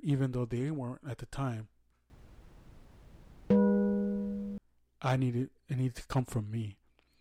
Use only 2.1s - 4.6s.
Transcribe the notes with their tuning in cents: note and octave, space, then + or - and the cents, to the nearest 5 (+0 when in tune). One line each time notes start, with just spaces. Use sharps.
G#3 -45 B4 -25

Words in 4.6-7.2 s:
I needed it needed to come from me,